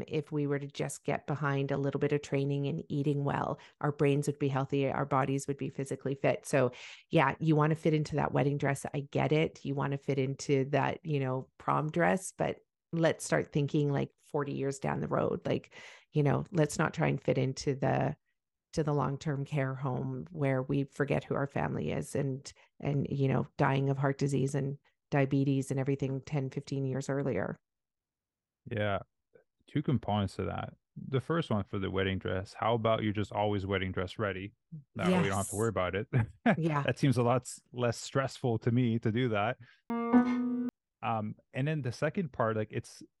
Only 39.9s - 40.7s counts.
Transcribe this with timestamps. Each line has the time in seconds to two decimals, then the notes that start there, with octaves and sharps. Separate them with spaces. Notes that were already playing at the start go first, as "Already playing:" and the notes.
Already playing: A#3
40.13 B3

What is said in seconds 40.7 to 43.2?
Um and then the second part like it's